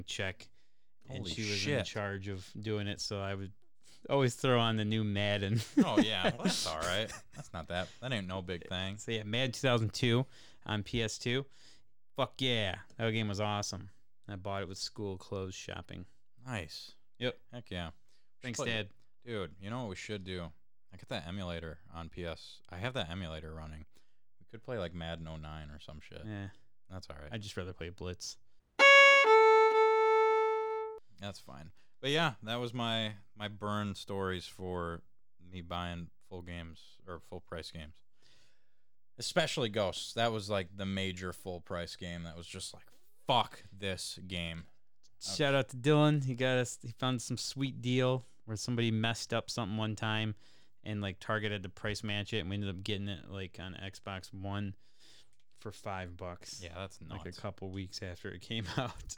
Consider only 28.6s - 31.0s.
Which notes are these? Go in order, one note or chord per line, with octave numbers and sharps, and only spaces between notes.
C#5
A4
A4